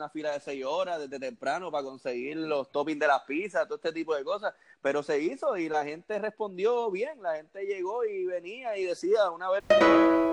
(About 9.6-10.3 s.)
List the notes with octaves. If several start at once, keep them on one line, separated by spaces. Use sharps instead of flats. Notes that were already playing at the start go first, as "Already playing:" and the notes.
D#5
E4 G#4 B4 C#5